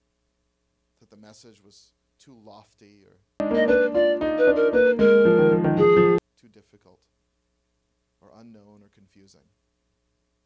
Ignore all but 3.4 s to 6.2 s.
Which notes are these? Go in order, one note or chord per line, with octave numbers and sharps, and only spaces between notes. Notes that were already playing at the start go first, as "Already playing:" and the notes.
Already playing: G#3 D4 D#4
A#3 D#5
D4 B4
F4 D5
D#4
B4
D4
A#4
A#3 B4
G#3 A#4
F3
D#3
F3
D#3
F3 G#4
F3